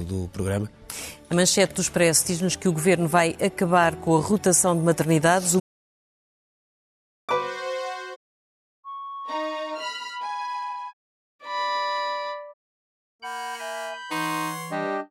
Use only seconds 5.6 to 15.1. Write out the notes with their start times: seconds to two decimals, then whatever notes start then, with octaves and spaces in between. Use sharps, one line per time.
7.29 F#4 B4 C5 D6
8.85 C#6
9.26 D#4 A#5
9.76 B5 F6
10.19 G#5 B5
11.44 D5 B5
13.22 A#3 F#5 B5 G6
13.60 E5 G#5 B5 G6
14.11 E3 D#4 C#5 F#5 C6
14.71 G3 D4 G4 D#5